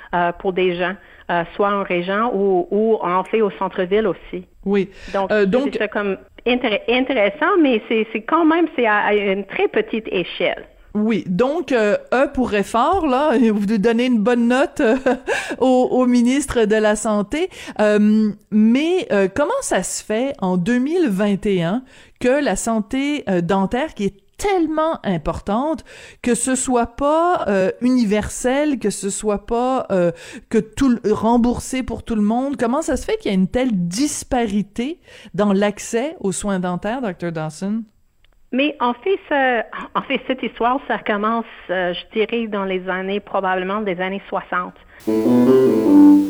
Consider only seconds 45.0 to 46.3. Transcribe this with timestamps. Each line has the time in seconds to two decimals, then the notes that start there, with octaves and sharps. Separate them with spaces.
45.07 A2
45.26 B2
45.46 C3
45.67 A2
45.86 G2